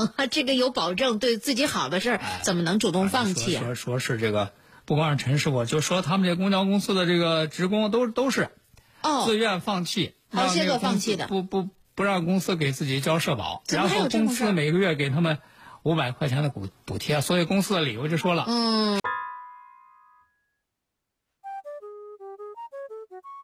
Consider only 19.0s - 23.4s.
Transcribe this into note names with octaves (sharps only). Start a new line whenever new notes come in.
B5 C6 D#6 F6 G#6 A6
G5
D5
G#4
G4
G#4
A#5
C#5
A4
F#4
C#6